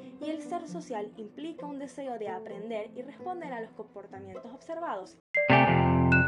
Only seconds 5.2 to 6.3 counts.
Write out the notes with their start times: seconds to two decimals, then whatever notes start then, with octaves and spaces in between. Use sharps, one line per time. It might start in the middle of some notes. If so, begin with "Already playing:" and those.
5.35 D5 C7
5.50 C3 A3 G4 D5 G#5
5.67 F2 C3
6.12 F#6 E7